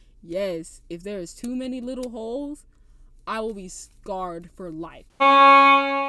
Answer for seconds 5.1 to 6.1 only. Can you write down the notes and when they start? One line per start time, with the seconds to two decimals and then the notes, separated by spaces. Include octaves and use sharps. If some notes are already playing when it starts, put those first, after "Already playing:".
5.21 C#4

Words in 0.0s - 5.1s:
Yes, if there is too many little holes, I will be scarred for life.